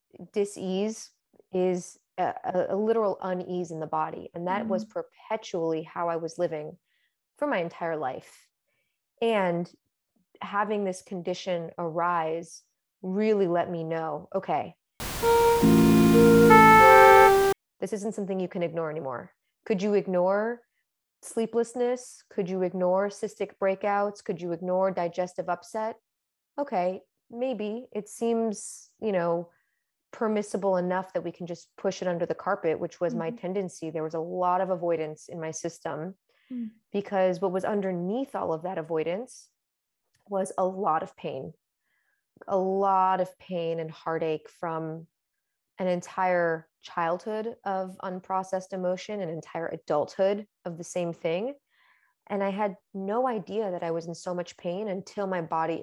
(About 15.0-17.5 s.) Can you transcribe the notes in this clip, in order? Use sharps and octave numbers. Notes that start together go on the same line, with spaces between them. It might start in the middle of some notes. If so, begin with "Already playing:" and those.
A#4
A1 F4
A#4
A4
G4 C5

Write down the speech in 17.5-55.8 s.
this isn't something you can ignore anymore. Could you ignore sleeplessness? Could you ignore cystic breakouts? Could you ignore digestive upset? Okay, maybe it seems, you know, permissible enough that we can just push it under the carpet, which was mm-hmm. my tendency. There was a lot of avoidance in my system mm. because what was underneath all of that avoidance was a lot of pain, a lot of pain and heartache from an entire childhood of unprocessed emotion, an entire adulthood of the same thing. And I had no idea that I was in so much pain until my body